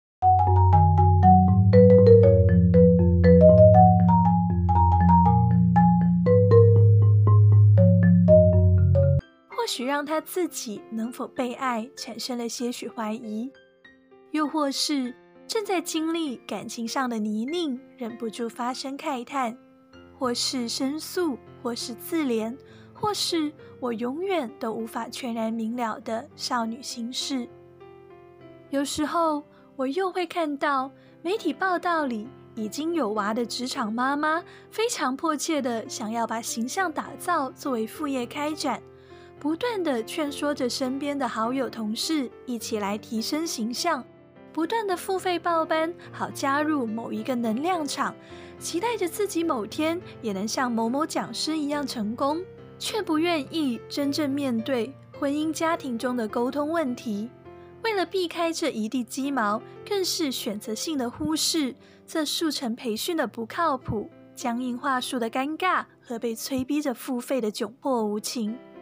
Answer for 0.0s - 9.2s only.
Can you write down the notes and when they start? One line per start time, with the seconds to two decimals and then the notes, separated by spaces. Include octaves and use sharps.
0.22 F#2 F#5
0.39 G#5
0.47 F#2
0.56 A#5
0.73 D#3 G#5
0.98 F#2 G#5
1.23 F#3 F#5
1.48 G#2
1.73 F#3 B4
1.90 B4
1.98 G#2
2.07 A#4
2.23 F2 C#5
2.49 F3
2.74 F3 B4
2.99 F2
3.24 F3 B4
3.41 D#5
3.49 G#2
3.58 D#5
3.74 F3 F#5
4.00 F3
4.09 A#5
4.25 F3 G#5
4.50 F2
4.69 G#5
4.75 F2 A#5
4.92 G#5
5.01 F3
5.09 A#5
5.26 A#2 G#5
5.51 F3
5.76 F3 G#5
6.01 F3
6.26 G#2 B4
6.51 G#2 A#4
6.77 G#2
7.02 G#2
7.27 G#2
7.53 G#2
7.78 F3 C#5
8.03 F3
8.28 F#2 D#5
8.53 F#2
8.78 C#3
8.95 C#5
9.03 C#3